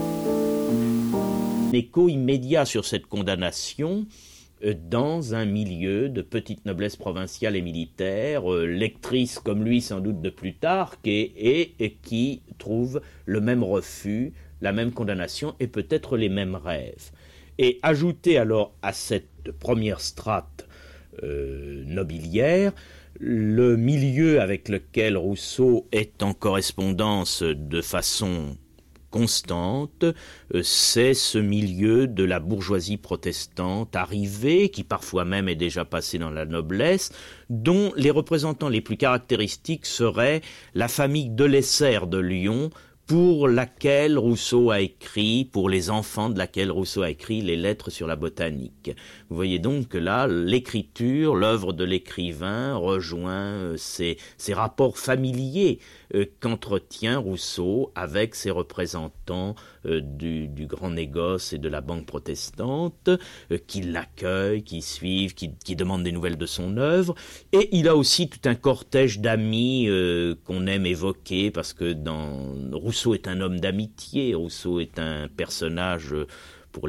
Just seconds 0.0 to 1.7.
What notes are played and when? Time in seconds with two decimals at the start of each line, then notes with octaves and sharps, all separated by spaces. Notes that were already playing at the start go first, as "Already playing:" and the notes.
Already playing: E3 A3 D4
0.25 A3 D4
0.69 A#2
1.12 G3 A#3 D#4
1.56 A#2